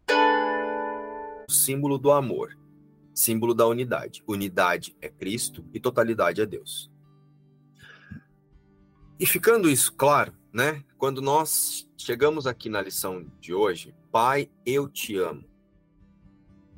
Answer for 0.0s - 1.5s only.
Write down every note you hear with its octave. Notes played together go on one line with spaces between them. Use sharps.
A3 D4 G#4 B4